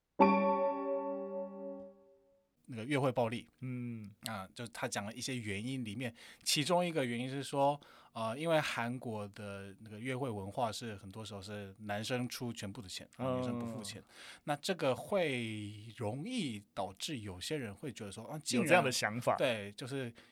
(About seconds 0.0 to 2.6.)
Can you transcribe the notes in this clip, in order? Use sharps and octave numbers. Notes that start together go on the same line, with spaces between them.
G3 C#4 A5 C#6 D7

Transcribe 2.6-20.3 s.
那个约会暴力，嗯。啊，就他讲了一些原因，里面其中一个原因是说，呃，因为韩国的那个约会文化是很多时候是男生出全部的钱，女生不付钱，哦、那这个会容易导致有些人会觉得说，啊，有这样的想法，对，就是